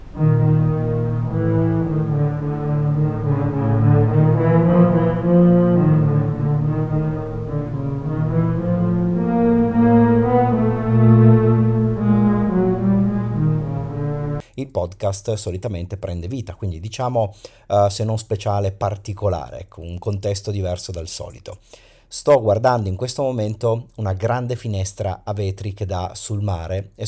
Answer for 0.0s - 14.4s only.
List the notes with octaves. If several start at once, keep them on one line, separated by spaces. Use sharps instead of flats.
A#2 D#3
D#3
A#2
A2 E3
A2 D#3
D3
A2 D3
A2 D#3
D3
A2 C#3
D3
A#2 D#3
E3
A#2 F3
E3
A#2 F3
A2 D#3
D3
A#2 D3
D#3
A2 D#3
A#2 D3
C#3
A#2 D#3
E3
A2 F3
A2 A#3
A2 A#3
A#2 B3
A3
A#2
A#2
A#2 G#3
A#2 F#3
G3
A#2 G#3
D#3
A#2 C#3
D3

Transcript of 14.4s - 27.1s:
il podcast solitamente prende vita, quindi diciamo eh, se non speciale particolare, ecco, un contesto diverso dal solito. Sto guardando in questo momento una grande finestra a vetri che dà sul mare e